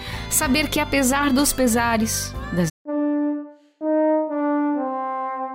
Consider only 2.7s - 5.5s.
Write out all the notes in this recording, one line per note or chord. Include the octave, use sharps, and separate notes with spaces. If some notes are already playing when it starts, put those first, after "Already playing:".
D4
D#4
D4
C4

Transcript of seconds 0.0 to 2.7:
Saber que apesar dos pesares, das